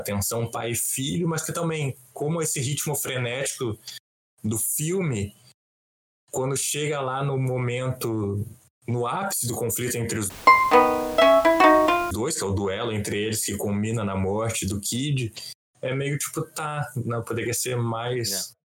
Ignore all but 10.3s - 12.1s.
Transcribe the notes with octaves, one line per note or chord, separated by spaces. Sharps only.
C6
D#3 B3
C#4 E5
E4
D#4 F#4
F4